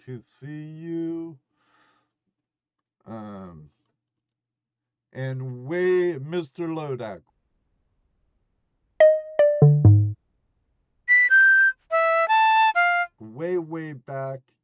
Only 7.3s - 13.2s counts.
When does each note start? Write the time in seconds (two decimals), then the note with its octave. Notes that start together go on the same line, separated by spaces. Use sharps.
9.00 D#5
9.39 D5
9.62 D3
9.85 G#2
11.09 B6
11.30 G6
11.91 E5
12.28 A5
12.75 F5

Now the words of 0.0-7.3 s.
to see you. Um, and way, Mr. Lodak,